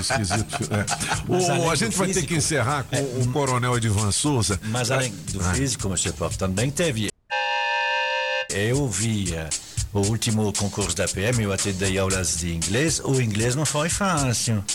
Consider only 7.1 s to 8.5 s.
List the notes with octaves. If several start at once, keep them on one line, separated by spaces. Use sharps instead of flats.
C5 D5 G#5 A#5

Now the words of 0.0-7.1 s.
Esquisito físico. É. O, a gente vai ter que encerrar com o coronel Edivan Souza. Mas além do Ah. físico, Mr. Pop, também teve.